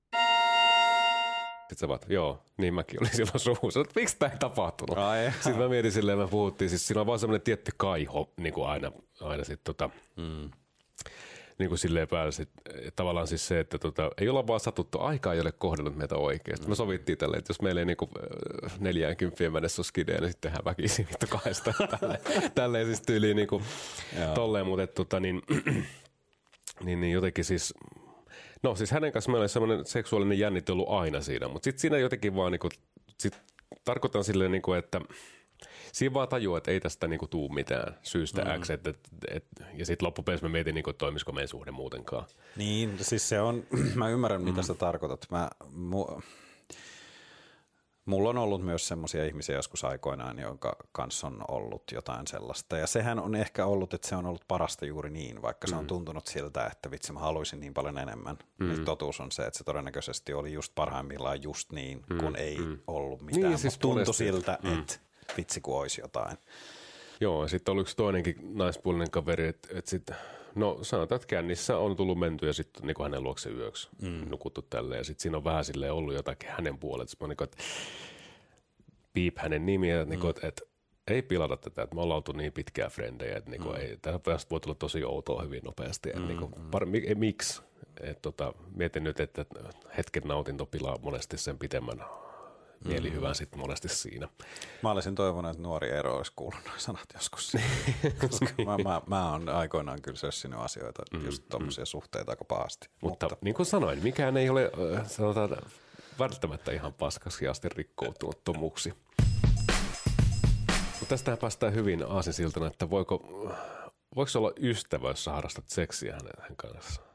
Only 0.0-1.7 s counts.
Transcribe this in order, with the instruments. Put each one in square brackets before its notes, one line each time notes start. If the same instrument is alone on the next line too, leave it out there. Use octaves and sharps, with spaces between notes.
[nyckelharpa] F5 A#5